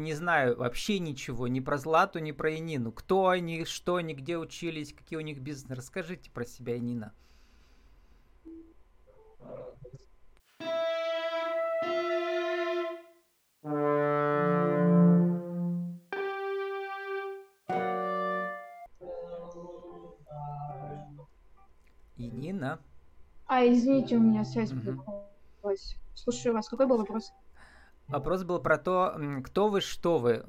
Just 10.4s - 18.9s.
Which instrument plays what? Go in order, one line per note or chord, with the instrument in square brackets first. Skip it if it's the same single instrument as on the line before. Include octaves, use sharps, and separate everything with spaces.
[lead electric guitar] E4 [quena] E5
[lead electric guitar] F4
[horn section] D3
[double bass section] F3
[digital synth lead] G4
[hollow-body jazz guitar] F#3 A#3 [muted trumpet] D5 [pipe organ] F5 [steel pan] F#5